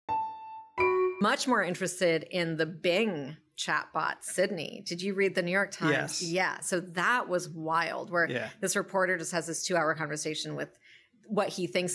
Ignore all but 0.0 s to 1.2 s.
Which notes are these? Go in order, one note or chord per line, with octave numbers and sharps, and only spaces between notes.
A5
F#4 B5 D7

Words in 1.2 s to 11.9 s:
much more interested in the Bing chatbot, Sydney. Did you read the New York Times? Yes. Yeah. So that was wild, where Yeah. this reporter just has this two hour conversation with what he thinks